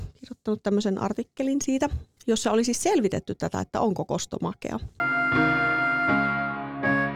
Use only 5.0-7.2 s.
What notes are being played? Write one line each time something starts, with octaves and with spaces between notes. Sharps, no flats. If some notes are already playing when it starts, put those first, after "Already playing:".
Already playing: C#2 C3 D#3 F5
C#2 C3 D#3
C#2 C#3 G#3
C#2 C#3 G#3 C#5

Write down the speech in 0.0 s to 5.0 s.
kirjoittanut tämmöisen artikkelin siitä, jossa oli siis selvitetty tätä, että onko kosto makea.